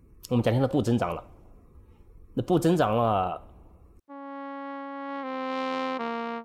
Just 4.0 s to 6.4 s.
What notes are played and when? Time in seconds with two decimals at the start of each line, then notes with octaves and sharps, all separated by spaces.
4.10 C#4
5.23 C4
5.99 A#3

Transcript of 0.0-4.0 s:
我们假定它不增长了，那不增长了，